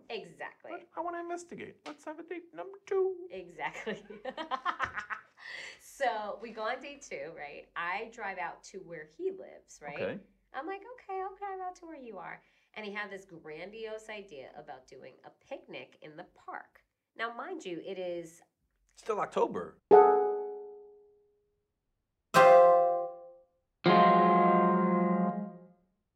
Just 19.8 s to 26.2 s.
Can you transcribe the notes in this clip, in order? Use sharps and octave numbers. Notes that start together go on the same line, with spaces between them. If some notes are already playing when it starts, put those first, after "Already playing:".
G#4 A4 F#5
F4 G4 C5 D#5 E5
F3 F#3 G#3 F4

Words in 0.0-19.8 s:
Exactly. But I want to investigate. Let's have a date number two. Exactly. so we go on day two, right? I drive out to where he lives, right? Okay. I'm like, okay, I'll drive out to where you are. And he had this grandiose idea about doing a picnic in the park. Now, mind you, it is Still October.